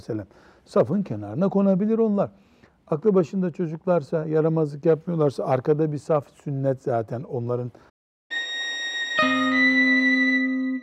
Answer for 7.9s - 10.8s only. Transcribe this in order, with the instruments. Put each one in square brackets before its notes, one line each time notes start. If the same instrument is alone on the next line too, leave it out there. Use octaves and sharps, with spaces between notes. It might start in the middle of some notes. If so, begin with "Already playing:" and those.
[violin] A#6
[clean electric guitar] C4 D#5
[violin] B6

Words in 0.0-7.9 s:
sellem. Safın kenarına konabilir onlar. Aklı başında çocuklarsa, yaramazlık yapmıyorlarsa arkada bir saf sünnet zaten onların